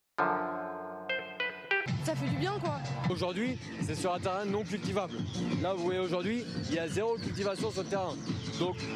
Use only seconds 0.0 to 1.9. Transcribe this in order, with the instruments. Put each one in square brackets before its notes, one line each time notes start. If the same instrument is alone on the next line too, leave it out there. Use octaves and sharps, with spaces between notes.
[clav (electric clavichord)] F#2 D3 F3
C5
B4
G4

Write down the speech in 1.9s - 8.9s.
ça fait du bien quoi. Aujourd'hui, c'est sur un terrain non cultivable. Là, vous voyez aujourd'hui, il y a zéro cultivation sur le terrain. Donc